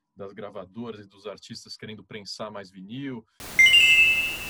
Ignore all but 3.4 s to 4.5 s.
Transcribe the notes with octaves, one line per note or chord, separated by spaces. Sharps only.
C7
F#7
F7
E7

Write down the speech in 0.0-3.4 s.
das gravadoras e dos artistas querendo prensar mais vinil,